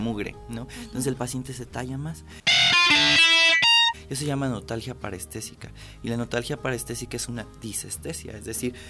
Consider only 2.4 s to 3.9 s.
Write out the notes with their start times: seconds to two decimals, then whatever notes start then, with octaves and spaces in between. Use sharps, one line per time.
2.47 F5 F#5
2.73 F4
2.91 D4 E5
3.16 E4 E5
3.64 A#5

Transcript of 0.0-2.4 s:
mugre, ¿no? Entonces el paciente se talla más.